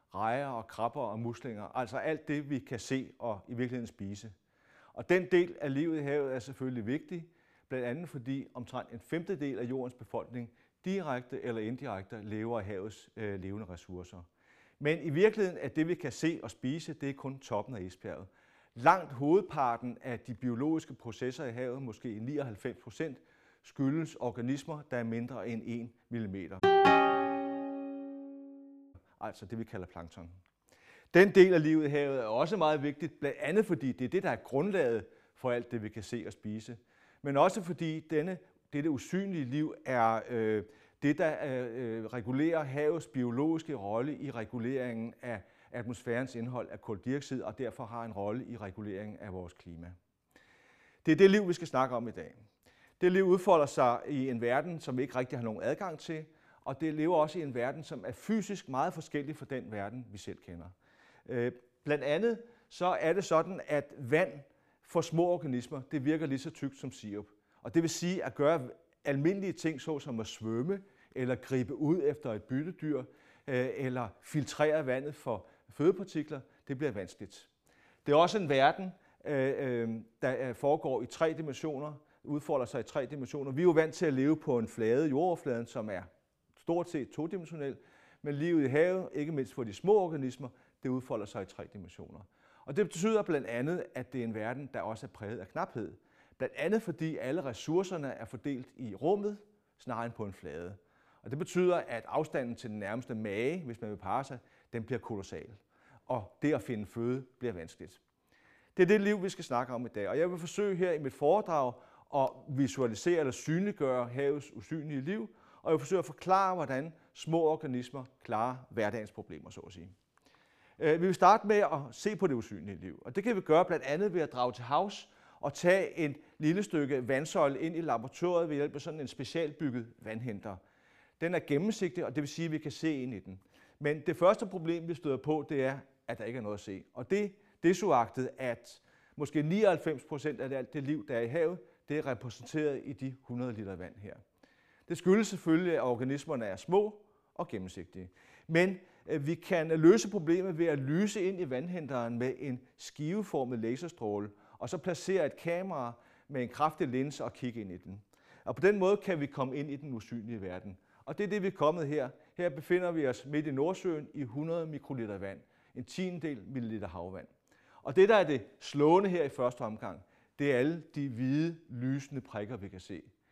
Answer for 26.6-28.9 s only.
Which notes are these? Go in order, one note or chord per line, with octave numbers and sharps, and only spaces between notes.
G4
C#4 D#5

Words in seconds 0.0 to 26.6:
rejer og krabber og muslinger. Altså alt det, vi kan se og i virkeligheden spise. Og den del af livet i havet er selvfølgelig vigtig, blandt andet fordi omtrent en femtedel af jordens befolkning direkte eller indirekte lever af havets øh, levende ressourcer. Men i virkeligheden er det, vi kan se og spise, det er kun toppen af isbjerget. Langt hovedparten af de biologiske processer i havet, måske 99 procent, skyldes organismer, der er mindre end 1 mm,